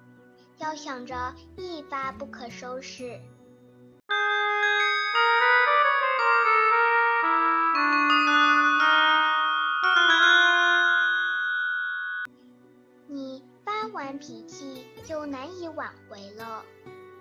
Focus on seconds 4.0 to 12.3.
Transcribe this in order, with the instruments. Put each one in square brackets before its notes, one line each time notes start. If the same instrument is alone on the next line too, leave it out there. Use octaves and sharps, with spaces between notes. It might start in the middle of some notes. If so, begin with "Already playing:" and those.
[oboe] G#4 [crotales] G6
[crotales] G#6
C#7
[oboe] A#4 [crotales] D#6
[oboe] B4
D5
C#5
C5
[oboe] A#4 [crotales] D6
[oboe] A4
A#4
E4
[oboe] D4 [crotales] C#6
[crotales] C#6
D#6
[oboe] D4 [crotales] F#6
[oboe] D#4 [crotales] F6
[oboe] F#4 [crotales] F6
[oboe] F4 [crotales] F#6
[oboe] E4 [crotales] G#6
[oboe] F4 [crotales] F#6